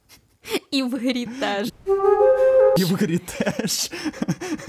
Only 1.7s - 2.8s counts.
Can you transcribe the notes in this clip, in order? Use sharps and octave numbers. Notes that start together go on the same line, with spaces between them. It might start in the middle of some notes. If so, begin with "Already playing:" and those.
G4
G#4
C5
C5
G#4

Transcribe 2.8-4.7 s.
І в грі теж.